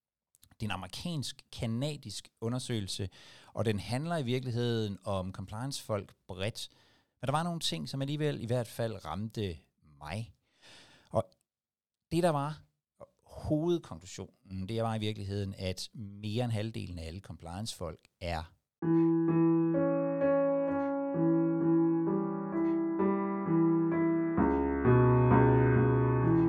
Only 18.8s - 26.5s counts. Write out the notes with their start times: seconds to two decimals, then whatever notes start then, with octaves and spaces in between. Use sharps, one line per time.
18.82 E3
19.28 E3
19.74 C#4
20.21 C#4
20.68 C#4
21.14 E3
21.60 E3
22.07 G3
22.52 E4
22.99 G3
23.46 E3
23.92 E4
24.37 C#2
24.85 B2
25.31 C#2
25.76 C#2
26.22 E3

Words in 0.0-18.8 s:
Det er en amerikansk-kanadisk undersøgelse, og den handler i virkeligheden om compliance-folk bredt. Men der var nogle ting, som alligevel i hvert fald ramte mig. Og det, der var hovedkonklusionen, det var i virkeligheden, at mere end halvdelen af alle compliance-folk er